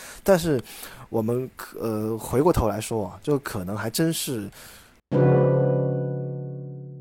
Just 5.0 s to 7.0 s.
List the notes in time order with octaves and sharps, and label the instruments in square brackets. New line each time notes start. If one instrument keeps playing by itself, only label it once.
[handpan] C#3 F3 G#3 D4 F#4 B4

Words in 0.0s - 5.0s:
但是我们呃回过头来说啊，就可能还真是